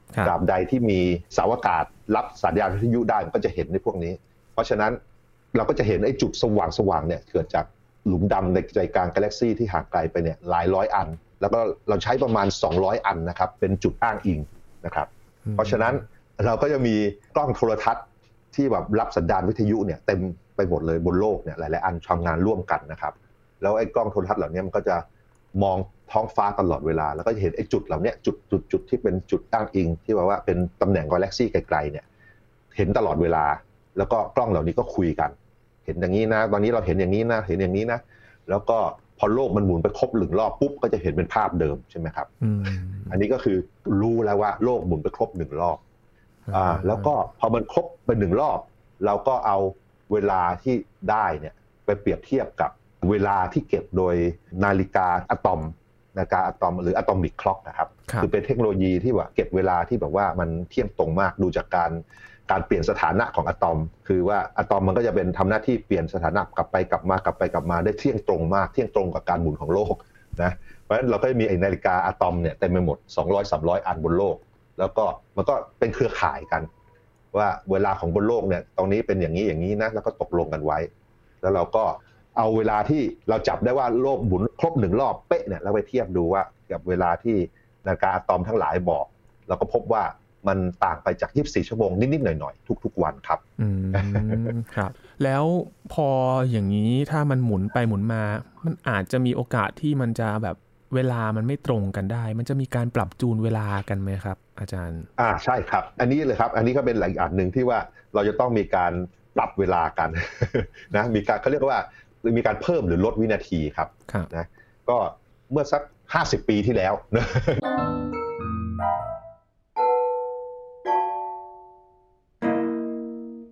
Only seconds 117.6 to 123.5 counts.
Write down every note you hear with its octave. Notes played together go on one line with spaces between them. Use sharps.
C4 D4 D#5 F#5 C6 A6
G#1 D#2 B3 D4 E6
A#4 E6 C#7
F2 A2 D#6
D#5 F5 G5 A#5 B5
A1 E5
A#4 B4 F#5 A5
F#4 D5 F5 G5 A5 C#6
A#3 E4 D#5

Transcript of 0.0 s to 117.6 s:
ตราบใดที่มีสาวอากาศรับสัญญาณวิทยุได้มันก็จะเห็นในพวกนี้เพราะฉะนั้นเราก็จะเห็นไอ้จุดสว่างสว่างเนี่ยเกิดจากหลุมดำในใจกลางกาแล็กซี่ที่ห่างไกลไปเนี่ยหลายร้อยอัน แล้วก็เราใช้ประมาณ 200 อันนะครับเป็นจุดอ้างอิง นะครับเพราะฉะนั้นเราก็จะมีกล้องโทรทัศน์ที่แบบรับสัญญาณวิทยุเนี่ยเต็มไปหมดเลยบนโลกเนี่ยหลาย ๆ อันทำงานร่วมกันนะครับแล้วไอ้กล้องโทรทัศน์เหล่านี้มันก็จะมองท้องฟ้าตลอดเวลา แล้วก็เห็นไอ้จุดเหล่านี้จุดจุดจุดที่เป็นจุดอ้างอิง ที่ว่าว่าเป็นตำแหน่งกาแล็กซี่ไกล ๆ เนี่ยเห็นตลอดเวลาแล้วก็กล้องเหล่านี้ก็คุยกันเห็นอย่างนี้นะ ตอนนี้เราเห็นอย่างนี้นะเห็นอย่างนี้นะแล้วก็พอโลกมันหมุนไปครบหนึ่งรอบปุ๊บก็จะเห็นเป็นภาพเดิมใช่ไหมครับอันนี้ก็คือรู้แล้วว่าโลกหมุนไปครบหนึ่งรอบอ่าแล้วก็พอมันครบไปหนึ่งรอบเราก็เอาเวลาที่ได้เนี่ยไปเปรียบเทียบกับเวลาที่เก็บโดยนาฬิกาอะตอมนาฬิกาอะตอมหรืออะตอมิกคล็อกนะครับคือเป็นเทคโนโลยีที่ว่าเก็บเวลาที่แบบว่ามันเที่ยงตรงมากดูจากการการเปลี่ยนสถานะของอะตอม คือว่าอะตอมมันก็จะเป็นทำหน้าที่เปลี่ยนสถานะกลับไปกลับมากลับไปกลับมาได้เที่ยงตรงมากเที่ยงตรงกับการหมุนของโลกนะ เพราะฉะนั้นเราก็จะมีไอ้นาฬิกาอะตอมเนี่ยเต็มไปหมด 200 300 อันบนโลก แล้วก็มันก็เป็นเครือข่ายกันว่าเวลาของบนโลกเนี่ยตรงนี้เป็นอย่างนี้อย่างนี้นะแล้วก็ตกลงกันไว้แล้วเราก็เอาเวลาที่เราจับได้ว่าโลกหมุนครบหนึ่งรอบเป๊ะเนี่ยเราไปเทียบดูว่ากับเวลาที่นาฬิกาอะตอมทั้งหลายบอกเราก็พบว่า มันต่างไปจาก 24 ชั่วโมงนิด ๆ หน่อย ๆ ทุก ๆ วันครับ อืม ครับ แล้วพออย่างนี้ถ้ามันหมุนไปหมุนมามันอาจจะมีโอกาสที่มันจะแบบเวลามันไม่ตรงกันได้ มันจะมีการปรับจูนเวลากันไหมครับ อาจารย์ อ่าใช่ครับ อันนี้เลยครับ อันนี้ก็เป็นหลักอันหนึ่งที่ว่าเราจะต้องมีการปรับเวลากันนะมีการเขาเรียกว่ามีการเพิ่มหรือลดวินาทีครับนะก็เมื่อสัก 50 ปีที่แล้วนะ